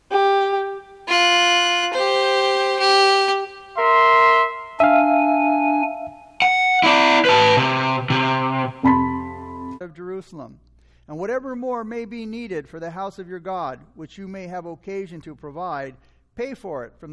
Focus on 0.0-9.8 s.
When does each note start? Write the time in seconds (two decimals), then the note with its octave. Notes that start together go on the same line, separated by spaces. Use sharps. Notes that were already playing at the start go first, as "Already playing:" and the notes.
0.11 G4
1.08 F4 F#6
1.93 G4 C5
2.79 G4
3.78 A#4 E5 C6
4.80 D4 E5 F5 G#5
6.42 F#5
6.83 E4 D5
7.25 B4 A5
7.57 C3
8.10 C3
8.83 F2 C3 A5 B5 C6 B6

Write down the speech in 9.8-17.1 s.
of Jerusalem and whatever more may be needed for the house of your God, which you may have occasion to provide, pay for it from